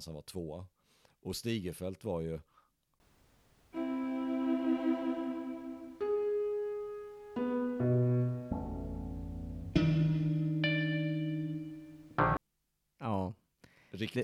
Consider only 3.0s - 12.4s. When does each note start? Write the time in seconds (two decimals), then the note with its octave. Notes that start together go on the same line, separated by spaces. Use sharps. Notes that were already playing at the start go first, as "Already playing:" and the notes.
3.74 C4 E4
6.01 G#4
7.36 B3
7.80 B2
8.51 G1 E2 A3 C#4
9.76 D#3 D4
10.64 D5
12.18 A#1 D3 D#3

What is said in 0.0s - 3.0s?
som var tvåa. Och Stigefelt var ju